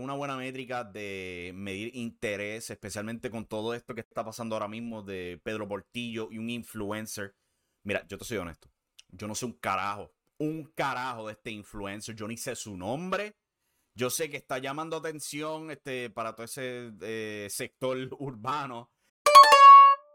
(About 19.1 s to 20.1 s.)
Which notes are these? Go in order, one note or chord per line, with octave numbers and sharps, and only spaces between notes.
D5
C#6
A5
C#5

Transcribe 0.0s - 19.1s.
una buena métrica de medir interés, especialmente con todo esto que está pasando ahora mismo de Pedro Portillo y un influencer. Mira, yo te soy honesto. Yo no sé un carajo, un carajo de este influencer. Yo ni sé su nombre. Yo sé que está llamando atención este, para todo ese eh, sector urbano